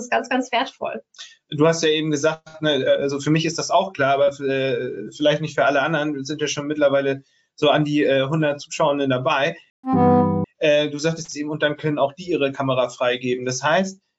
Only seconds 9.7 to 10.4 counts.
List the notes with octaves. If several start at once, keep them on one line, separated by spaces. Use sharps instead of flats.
C4
G2 E3 G3 B3 D#4 G4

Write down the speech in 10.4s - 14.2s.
Äh, du sagtest eben, und dann können auch die ihre Kamera freigeben. Das heißt,